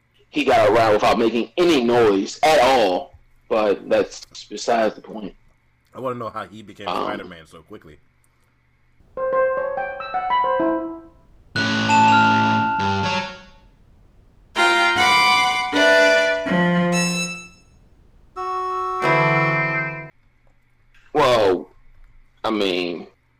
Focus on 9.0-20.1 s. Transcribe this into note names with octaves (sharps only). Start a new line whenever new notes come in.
C5
C5
C#5
G5
E6
F#5
B5
C5
E4
A2 C#4 F#6
A5 E7
F6 F7
G2
F#3 C#5
F4 G5 A#5
F#5 B5 C6 D6
D4 B4 D5 E5
F3
E6
F#4 E6
B2 D3 E3 B3 C4 E4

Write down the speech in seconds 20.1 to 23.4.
Well, I mean,